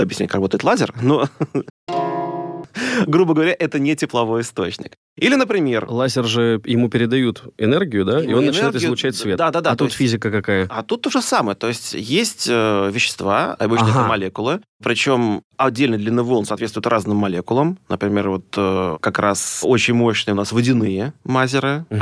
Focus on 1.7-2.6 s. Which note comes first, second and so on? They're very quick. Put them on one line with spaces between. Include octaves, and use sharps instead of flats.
F3 C#3 E3